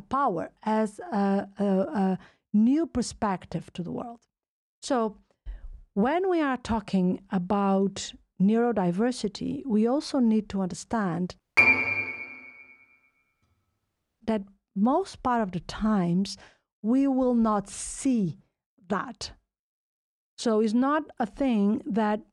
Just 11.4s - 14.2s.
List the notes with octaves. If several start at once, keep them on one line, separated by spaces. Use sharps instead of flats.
C#7 D7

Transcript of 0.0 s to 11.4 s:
power, as a, a, a new perspective to the world. So, when we are talking about neurodiversity, we also need to understand